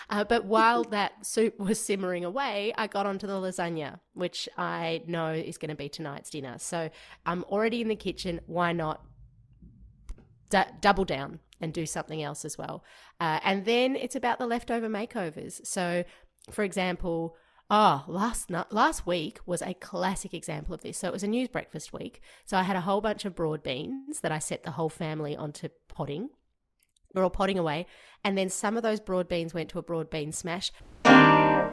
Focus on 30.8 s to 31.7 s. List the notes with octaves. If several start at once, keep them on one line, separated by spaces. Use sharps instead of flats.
D#3 G3 A#3 C4 D4 D#4